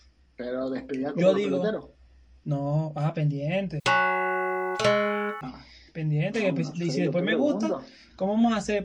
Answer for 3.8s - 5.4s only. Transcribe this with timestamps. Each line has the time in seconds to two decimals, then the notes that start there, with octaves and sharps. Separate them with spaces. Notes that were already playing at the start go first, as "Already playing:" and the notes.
3.86 F#3 G#5 C#6 F#6 B6 E7
4.79 A3
4.84 G#3 C#6 E6 A6 C#7 F#7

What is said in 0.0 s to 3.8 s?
Pero despedida con Yo digo-. No, ah, pendiente.